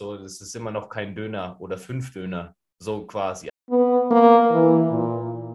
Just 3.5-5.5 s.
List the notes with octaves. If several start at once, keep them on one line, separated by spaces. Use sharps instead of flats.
B3
A#3
E3
A#2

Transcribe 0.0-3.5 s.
So, das ist immer noch kein Döner oder fünf Döner, so quasi.